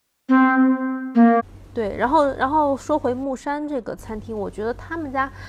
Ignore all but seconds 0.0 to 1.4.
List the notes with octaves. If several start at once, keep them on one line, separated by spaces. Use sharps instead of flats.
C4
A#3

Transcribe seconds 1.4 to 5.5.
对。然后，然后说回木山这个餐厅，我觉得他们家